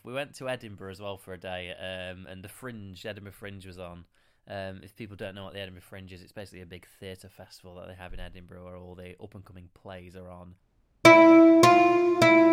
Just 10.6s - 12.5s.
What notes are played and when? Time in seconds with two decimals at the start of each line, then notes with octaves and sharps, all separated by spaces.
11.05 E4
11.63 F4
12.22 E4